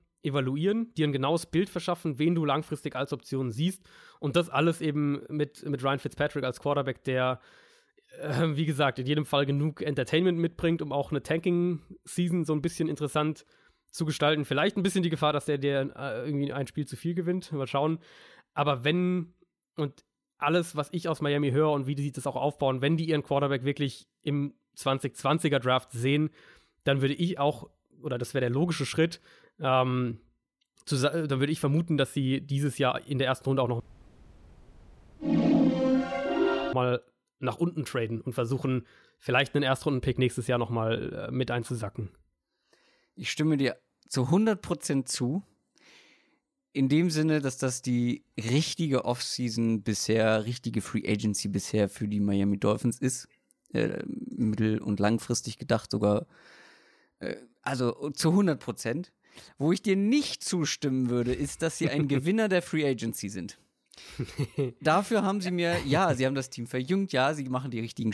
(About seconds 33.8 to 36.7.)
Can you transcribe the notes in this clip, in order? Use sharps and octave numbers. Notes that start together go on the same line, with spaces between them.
E3 F3 A3 A#3 C#4 D#4
C4 C5
C#5 F5 G5
C#4 E4 F4 G4 A#5 F6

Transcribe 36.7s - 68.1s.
mal nach unten traden und versuchen, vielleicht einen Erstrunden-Pick nächstes Jahr noch mal äh, mit einzusacken. Ich stimme dir zu 100% zu in dem Sinne, dass das die richtige Offseason bisher, richtige Free Agency bisher für die Miami Dolphins ist. Äh, mittel- und langfristig gedacht sogar. Äh, also zu 100 Prozent. Wo ich dir nicht zustimmen würde, ist, dass sie ein Gewinner der Free Agency sind. Dafür haben sie mir, ja, sie haben das Team verjüngt, ja, sie machen die richtigen